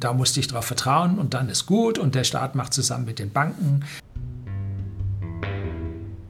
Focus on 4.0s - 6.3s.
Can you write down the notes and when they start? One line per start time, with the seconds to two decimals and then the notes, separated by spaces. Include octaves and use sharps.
4.16 B2
4.47 G2
4.79 E2
4.99 G2
5.22 E2
5.42 G2
5.64 E2
5.86 G2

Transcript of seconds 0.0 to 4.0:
da musst du dich darauf vertrauen und dann ist gut und der Staat macht zusammen mit den Banken,